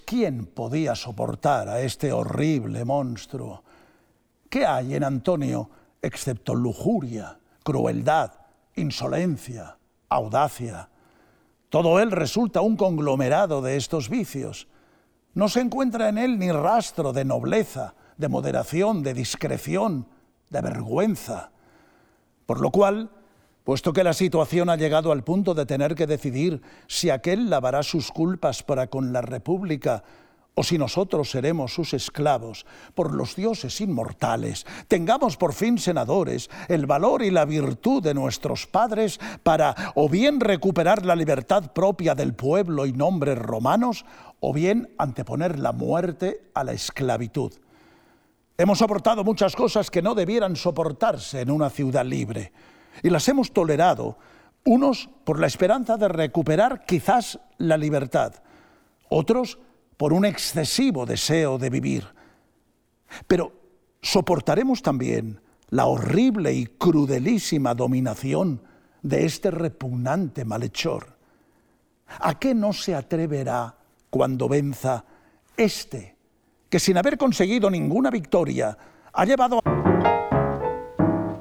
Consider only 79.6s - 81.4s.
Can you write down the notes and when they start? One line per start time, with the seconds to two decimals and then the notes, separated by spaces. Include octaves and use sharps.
79.66 D2 A#2 D6
79.85 G#1 F2 G#2 F#3 F4 G4
80.04 G#4 A#4 D#5 F5 G#5 A#5
80.31 C#2 G#4 E5
80.60 A4 B4 A5
80.99 A#1 G#2 E3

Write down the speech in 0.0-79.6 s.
¿quién podía soportar a este horrible monstruo? ¿Qué hay en Antonio excepto lujuria, crueldad, insolencia, audacia? Todo él resulta un conglomerado de estos vicios. No se encuentra en él ni rastro de nobleza, de moderación, de discreción, de vergüenza. Por lo cual, puesto que la situación ha llegado al punto de tener que decidir si aquel lavará sus culpas para con la República o si nosotros seremos sus esclavos por los dioses inmortales, tengamos por fin senadores el valor y la virtud de nuestros padres para o bien recuperar la libertad propia del pueblo y nombres romanos, o bien anteponer la muerte a la esclavitud. Hemos soportado muchas cosas que no debieran soportarse en una ciudad libre y las hemos tolerado, unos por la esperanza de recuperar quizás la libertad, otros por un excesivo deseo de vivir. Pero soportaremos también la horrible y crudelísima dominación de este repugnante malhechor. ¿A qué no se atreverá cuando venza este, que sin haber conseguido ninguna victoria, ha llevado